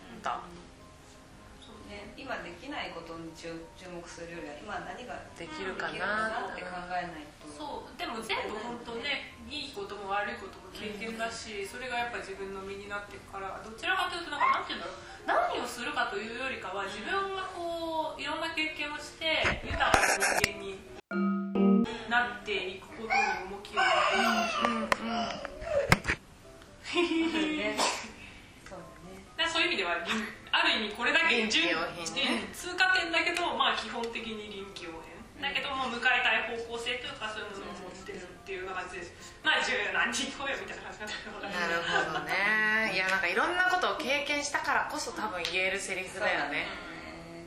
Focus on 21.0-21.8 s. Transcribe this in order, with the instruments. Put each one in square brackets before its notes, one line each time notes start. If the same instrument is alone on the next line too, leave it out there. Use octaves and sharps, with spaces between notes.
[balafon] G3 F4
[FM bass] G3 [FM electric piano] A#3 [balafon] F4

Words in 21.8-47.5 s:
なっていくことに重きを置いてね。そうだね。だからそういう意味では臨 ある意味これだけ臨機応変ね。通過点だけどまあ基本的に臨機応変。だけども向かいたい方向性というかそういうものを持ってるっていう感じでまあ十何人超えよみたいな感じな。るほどね。いやなんかいろんなことを経験したからこそ多分言えるセリフだよね。